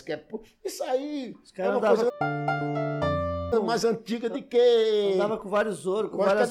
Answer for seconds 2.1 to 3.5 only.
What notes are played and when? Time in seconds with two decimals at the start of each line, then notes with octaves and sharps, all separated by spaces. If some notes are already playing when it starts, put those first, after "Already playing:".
Already playing: D5
2.21 D3 F5
2.48 F5
2.61 D3
2.75 E5
3.02 F2 D5